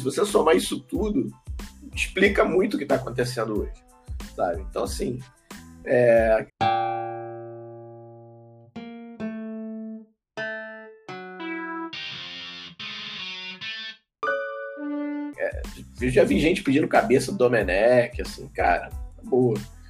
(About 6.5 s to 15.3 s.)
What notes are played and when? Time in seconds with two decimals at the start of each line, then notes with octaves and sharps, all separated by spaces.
6.61 A#2 G5
8.76 A#3
9.20 A3
10.37 A3
11.08 F#3
11.40 E4
11.93 D#4 G4
12.11 B1 F2
12.80 G#3 A3
13.19 F#3
13.62 A3
14.23 A4 C#5 D6 F#6
14.78 D4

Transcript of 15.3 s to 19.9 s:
é, eu já vi gente pedindo cabeça do Domenech, assim, cara, boa